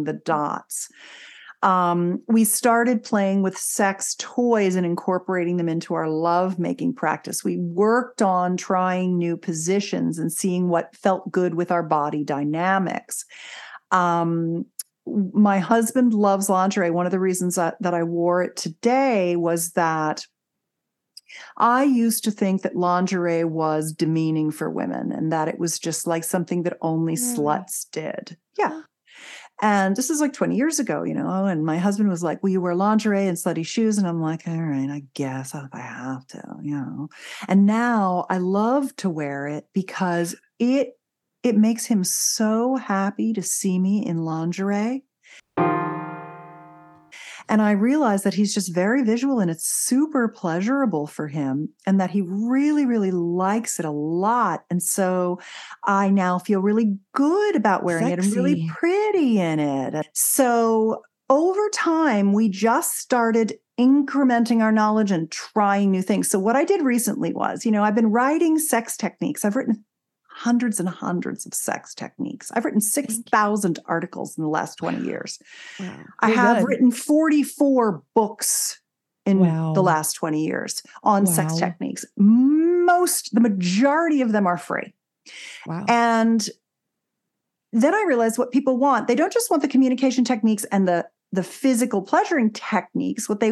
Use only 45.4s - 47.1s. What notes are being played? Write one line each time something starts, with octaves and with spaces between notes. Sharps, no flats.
D#3 F3 F4 G4 A#4